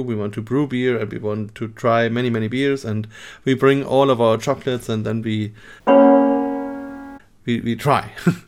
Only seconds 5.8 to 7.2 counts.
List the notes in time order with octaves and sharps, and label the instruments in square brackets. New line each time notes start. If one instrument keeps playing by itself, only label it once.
[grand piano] A#3 C#4 [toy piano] A#4 C#5 F#5 B5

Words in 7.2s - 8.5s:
we, we try.